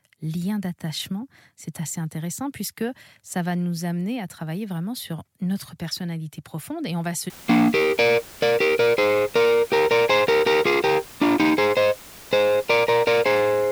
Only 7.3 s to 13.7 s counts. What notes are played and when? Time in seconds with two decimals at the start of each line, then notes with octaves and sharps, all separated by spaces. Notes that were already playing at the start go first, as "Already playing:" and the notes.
7.49 A#3 D4
7.74 G4 A#4
7.99 A#4 D5
8.42 A#4 D5
8.60 G4 A#4
8.79 A#4 D5
8.98 G#4 C5
9.36 A#4 D5
9.72 G4 A#4
9.91 A#4 D5
10.09 G#4 C5
10.28 G4 A#4
10.46 G4 A#4
10.65 F4 G#4
10.84 G4 A#4
11.21 D4 F4
11.40 D#4 G4
11.58 G#4 C5
11.77 C5 D#5
12.33 G#4 C5
12.69 A#4 D5
12.88 A#4 D5
13.07 A#4 D5
13.26 G#4 C5